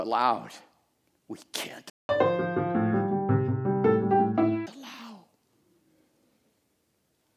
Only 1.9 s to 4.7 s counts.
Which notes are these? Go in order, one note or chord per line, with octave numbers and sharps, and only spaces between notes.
D5
F3 C5
F3
F3
A2
G3
G3
C3
C3
G3
A2 A4
G3
G4
A2
A2 E4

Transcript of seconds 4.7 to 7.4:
allow.